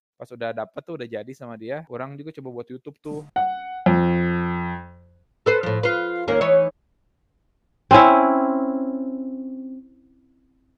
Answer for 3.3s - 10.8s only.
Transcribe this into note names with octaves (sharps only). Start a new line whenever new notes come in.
F#5
F2
A4 B4 C5
A2 F3
F4 B4
D#2 A#3 C#4
E3 D#4 C#5
C4 C#4 E4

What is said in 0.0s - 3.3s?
Pas udah dapet tuh udah jadi sama dia orang juga coba buat YouTube tuh.